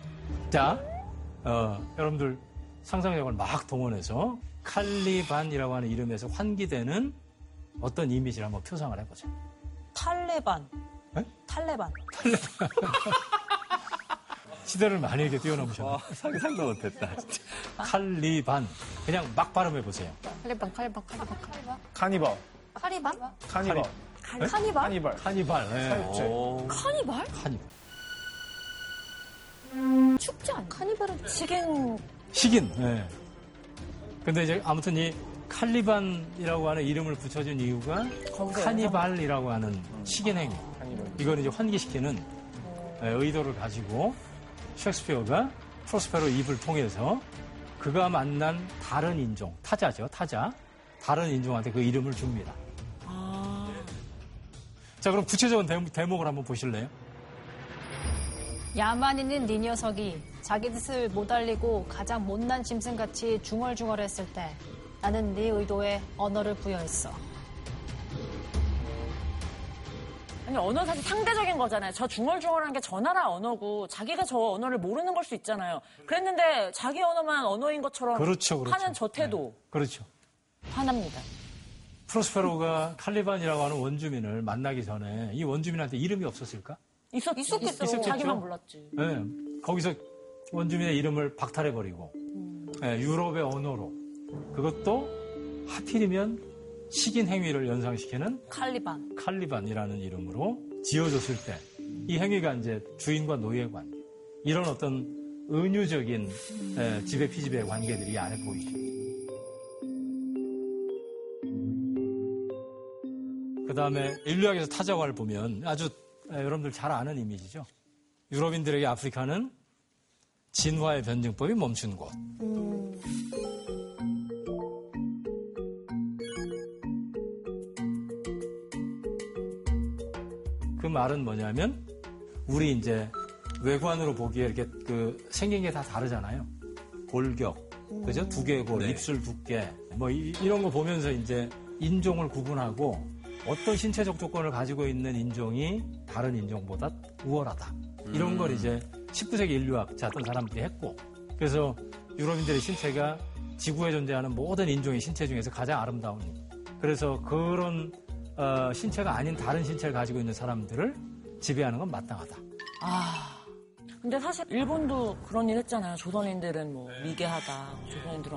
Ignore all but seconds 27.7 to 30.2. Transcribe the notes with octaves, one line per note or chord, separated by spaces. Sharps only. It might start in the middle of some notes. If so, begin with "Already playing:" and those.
F#6
C4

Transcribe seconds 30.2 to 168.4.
축제 아니야? 카니발은 식인 식인. 네. 근데 이제 아무튼 이 칼리반이라고 하는 이름을 붙여준 이유가 카니발이라고 하는 식인 행위. 이걸 이제 환기시키는 에, 의도를 가지고 셰익스피어가 프로스페로 입을 통해서 그가 만난 다른 인종, 타자죠, 타자. 다른 인종한테 그 이름을 줍니다. 자, 그럼 구체적인 대- 대목을 한번 보실래요? 야만인은 네 녀석이 자기 뜻을 못 알리고 가장 못난 짐승같이 중얼중얼했을 때 나는 네 의도에 언어를 부여했어. 아니 언어 사실 상대적인 거잖아요. 저 중얼중얼한 게저 나라 언어고 자기가 저 언어를 모르는 걸수 있잖아요. 그랬는데 자기 언어만 언어인 것처럼 그렇죠, 그렇죠. 하는 저 태도 네, 그렇죠. 화납니다. 프로스페로가 칼리반이라고 하는 원주민을 만나기 전에 이 원주민한테 이름이 없었을까? 있었, 있었겠죠. 있- 자기만 몰랐지. 네, 거기서 원주민의 이름을 박탈해버리고 네, 유럽의 언어로 그것도 하필이면 식인 행위를 연상시키는 칼리반. 칼리반이라는 이름으로 지어줬을 때이 행위가 이제 주인과 노예 관계 이런 어떤 은유적인 에, 지배 피지배 관계들이 이 안에 보이죠. 그 다음에 인류학에서 타자화를 보면 아주 에, 여러분들 잘 아는 이미지죠. 유럽인들에게 아프리카는 진화의 변증법이 멈춘 곳. 그 말은 뭐냐면 우리 이제 외관으로 보기에 이렇게 그 생긴 게다 다르잖아요. 골격, 그죠? 두개골, 네. 입술 두께, 뭐 이, 런거 보면서 이제 인종을 구분하고 어떤 신체적 조건을 가지고 있는 인종이 다른 인종보다 우월하다. 이런 걸 이제 19세기 인류학자 어떤 사람들이 했고 그래서 유럽인들의 신체가 지구에 존재하는 모든 인종의 신체 중에서 가장 아름다운 그래서 그런 어, 신체가 아닌 다른 신체를 가지고 있는 사람들을 지배하는 건 마땅하다. 근데 사실 일본도 그런 일 했잖아요. 조선인들은 뭐 미개하다. 조선인들은